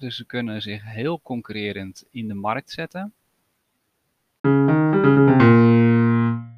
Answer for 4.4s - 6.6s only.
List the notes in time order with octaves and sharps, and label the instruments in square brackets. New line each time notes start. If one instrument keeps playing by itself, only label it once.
[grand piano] C#3
D#3
G3
C#3
C#3
C3
A#2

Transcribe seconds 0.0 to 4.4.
Dus ze kunnen zich heel concurrerend in de markt zetten.